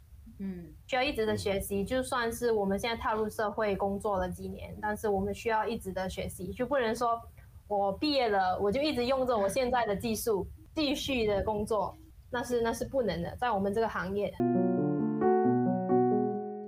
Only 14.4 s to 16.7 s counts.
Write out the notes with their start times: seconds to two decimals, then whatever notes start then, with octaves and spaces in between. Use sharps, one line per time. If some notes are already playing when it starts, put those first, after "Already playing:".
Already playing: B2 F4
14.55 F#3
14.77 D3
14.99 A3
15.21 A3 F#4
15.44 B2
15.66 F#3
15.89 B2 F#4
16.11 G#3
16.33 G#3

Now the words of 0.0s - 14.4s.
嗯，需要一直的学习。就算是我们现在踏入社会工作了几年，但是我们需要一直的学习，就不能说我毕业了我就一直用着我现在的技术继续的工作。那是那是不能的，在我们这个行业。